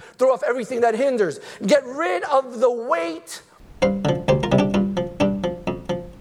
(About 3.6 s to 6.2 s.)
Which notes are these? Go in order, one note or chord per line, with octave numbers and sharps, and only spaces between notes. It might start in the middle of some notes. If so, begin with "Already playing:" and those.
G2 C5 F5
D3 F3
D2 G4 C5
F4 A#4
C3 G3
D4 G4
G2 F4
F3
G2 D4 G4
F3
F2
F3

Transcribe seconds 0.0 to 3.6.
Throw off everything that hinders. Get rid of the weight